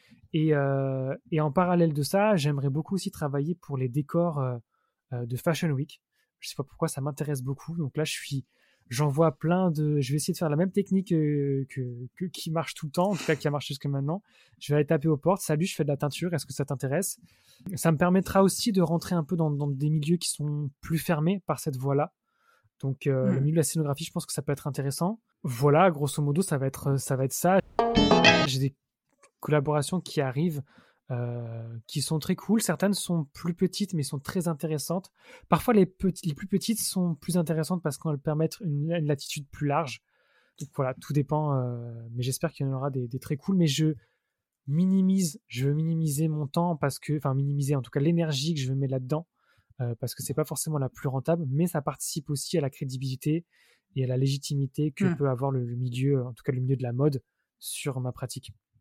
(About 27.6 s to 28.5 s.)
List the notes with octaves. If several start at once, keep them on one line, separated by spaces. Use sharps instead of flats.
A#3
F1 G#3 D4 A4
F3 A3 B3 G#4
D#4 D#5 E5 G#5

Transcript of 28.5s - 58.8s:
J'ai des collaborations qui arrivent euh, qui sont très cool. Certaines sont plus petites, mais sont très intéressantes. Parfois, les, plus petites sont plus intéressantes parce qu'elles permettent une, une, latitude plus large. Donc voilà, tout dépend. Euh, mais j'espère qu'il y en aura des, des, très cool. Mais je minimise, je veux minimiser mon temps parce que, enfin minimiser en tout cas l'énergie que je veux mettre là-dedans, euh, parce que c'est pas forcément la plus rentable, mais ça participe aussi à la crédibilité et à la légitimité que Mm. peut avoir le, le milieu, en tout cas le milieu de la mode, sur ma pratique.